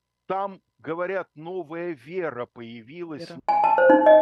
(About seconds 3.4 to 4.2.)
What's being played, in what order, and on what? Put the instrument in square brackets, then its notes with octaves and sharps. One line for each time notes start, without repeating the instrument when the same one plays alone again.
[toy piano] G#5
A5
C5
D#4
D#5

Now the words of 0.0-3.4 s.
Там, говорят, новая вера появилась, вера.